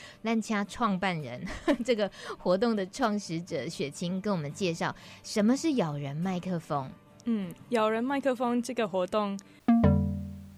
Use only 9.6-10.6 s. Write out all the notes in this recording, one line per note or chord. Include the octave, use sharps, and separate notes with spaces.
A#3
F2 D3 G3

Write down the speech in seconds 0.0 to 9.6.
烂掐创办人这个活动的创始者雪清跟我们介绍什么是咬人麦克风。嗯，咬人麦克风这个活动。